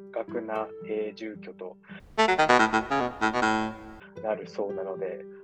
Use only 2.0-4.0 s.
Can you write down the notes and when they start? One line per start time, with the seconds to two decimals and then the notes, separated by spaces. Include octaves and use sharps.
2.18 A3
2.28 F#3
2.38 D#3
2.49 B2
2.59 A2
2.73 A2
2.91 C#3
3.00 B2
3.21 A2
3.33 B2
3.42 A2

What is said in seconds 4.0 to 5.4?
なるそうなので、